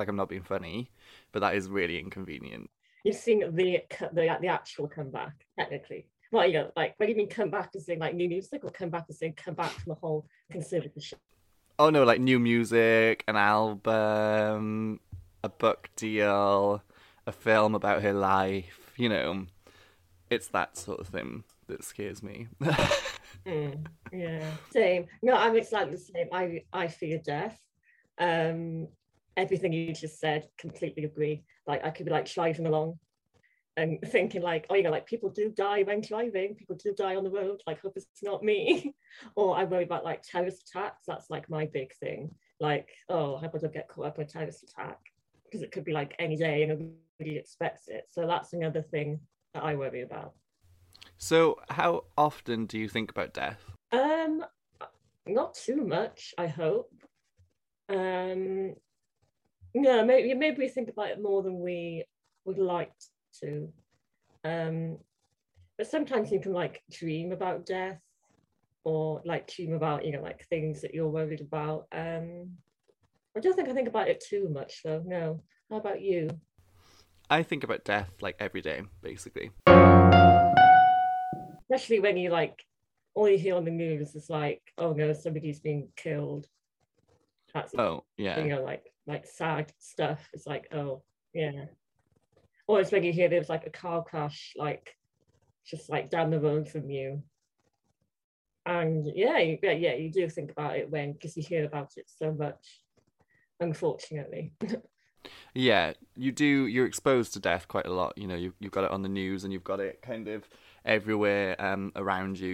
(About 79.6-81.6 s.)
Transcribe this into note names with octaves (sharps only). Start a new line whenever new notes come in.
F#2 F3 C#5
F5
F#5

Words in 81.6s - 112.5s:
Especially when you like all you hear on the news is like, oh no, somebody's being killed. That's oh yeah, you know, like like sad stuff. It's like oh yeah, or it's when you hear there's like a car crash, like just like down the road from you. And yeah, you, yeah, yeah, you do think about it when because you hear about it so much, unfortunately. yeah, you do. You're exposed to death quite a lot. You know, you you've got it on the news and you've got it kind of everywhere um, around you.